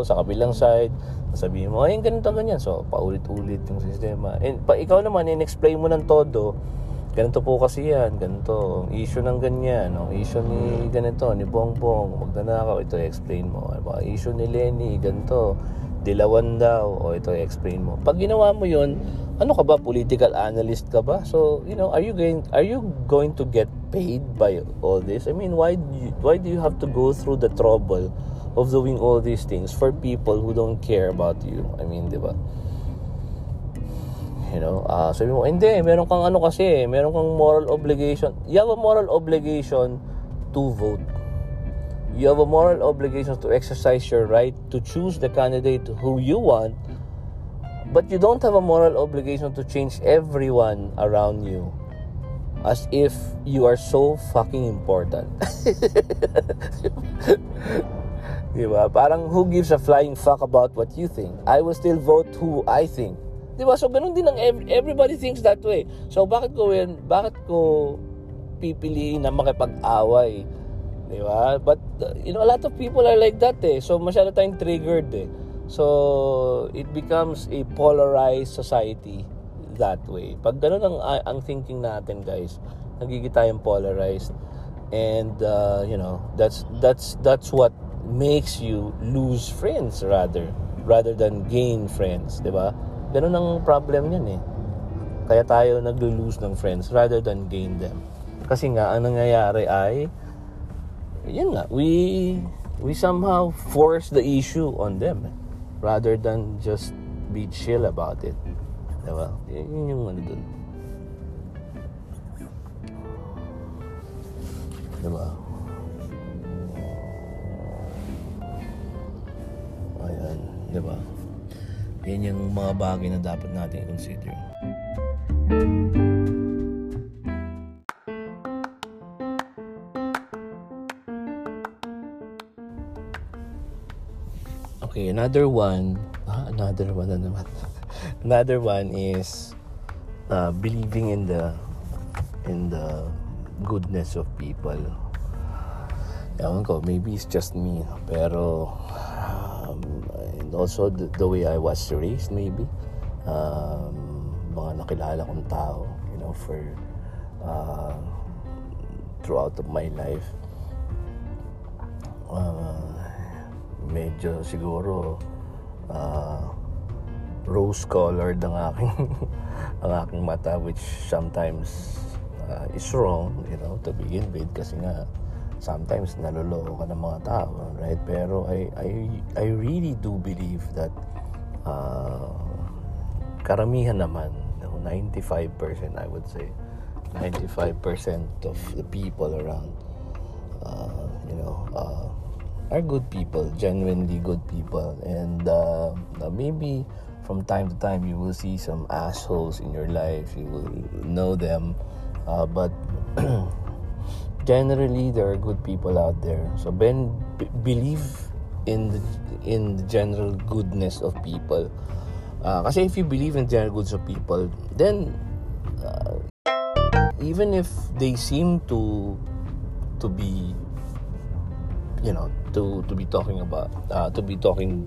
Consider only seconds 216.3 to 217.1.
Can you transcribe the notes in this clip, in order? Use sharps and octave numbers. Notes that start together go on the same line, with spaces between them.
C4 E5
D#1 D5
A1 A#3 G5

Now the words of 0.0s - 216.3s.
sa kabilang side, sabihin mo, ay, ganito, ganyan. So, paulit-ulit yung sistema. And pa, ikaw naman, in-explain mo ng todo, ganito po kasi yan, ganito, ang issue ng ganyan, ang issue ni ganito, ni Bongbong, magnanakaw, ito i-explain mo. Ang issue ni Lenny, ganito, dilawan daw, o ito i-explain mo. Pag ginawa mo yun, ano ka ba, political analyst ka ba? So, you know, are you going, are you going to get paid by all this? I mean, why do you, why do you have to go through the trouble of doing all these things for people who don't care about you? I mean, di ba? You know, uh, sabi mo, hindi, meron kang ano kasi, meron kang moral obligation. You have a moral obligation to vote. You have a moral obligation to exercise your right to choose the candidate who you want, but you don't have a moral obligation to change everyone around you as if you are so fucking important. diba? Parang who gives a flying fuck about what you think? I will still vote who I think. Di ba? So, ganun din ang everybody thinks that way. So, bakit ko yun, bakit ko pipiliin na makipag-away? Di ba? But, you know, a lot of people are like that eh. So, masyado tayong triggered eh. So, it becomes a polarized society that way. Pag ganun ang, ang thinking natin, guys, nagiging tayong polarized. And, uh, you know, that's, that's, that's what makes you lose friends rather rather than gain friends, 'di ba? Ganun ang problem niyan eh. Kaya tayo naglo-lose ng friends rather than gain them. Kasi nga, ang nangyayari ay, yun nga, we, we somehow force the issue on them eh, rather than just be chill about it. Diba? Yun yung ano dun. Diba? Ayan, diba? Yan yung mga bagay na dapat natin i-consider. Okay, another one. Ah, another one na naman. another one is uh, believing in the in the goodness of people. Ewan ko, maybe it's just me. Pero and also the, the way I was raised maybe um, mga nakilala kong tao you know for uh, throughout of my life uh, medyo siguro uh, rose-colored ang aking ang aking mata which sometimes uh, is wrong, you know, to begin with kasi nga sometimes naloloko ka ng mga tao, right? Pero I I I really do believe that uh, karamihan naman, you know, 95% I would say 95% of the people around uh, you know uh, are good people, genuinely good people. And uh, maybe from time to time you will see some assholes in your life. You will know them. Uh, but generally there are good people out there. So ben b- believe in the in the general goodness of people. Uh, if you believe in general goods of people then uh,